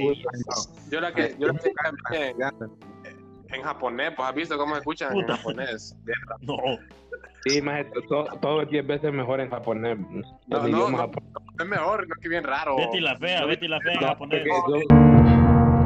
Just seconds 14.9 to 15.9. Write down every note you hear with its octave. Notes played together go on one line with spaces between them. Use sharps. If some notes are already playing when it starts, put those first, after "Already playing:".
Already playing: D#2 D3
F1
D#2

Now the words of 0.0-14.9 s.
Yo la que, yo la que en, japonés, pues has visto cómo se escuchan en japonés. No, Sí, más todo, todo es 10 veces mejor en japonés. No, El no, idioma no. japonés. Es mejor, no es que bien raro. Betty la fea, Betty la fea en japonés. son,